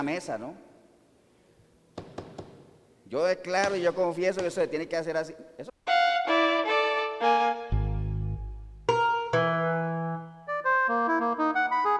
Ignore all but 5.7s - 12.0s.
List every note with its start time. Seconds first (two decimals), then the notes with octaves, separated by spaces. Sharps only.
5.87 F5 F#5
6.27 E4 D5
6.66 A4 D5
7.20 A#3 G#5
7.72 G#1
8.89 A#4
9.33 E3
10.48 D5
10.65 C5
10.88 A#3
11.07 E4
11.20 A#3
11.38 D#4
11.55 F#5
11.72 B5
11.85 G#4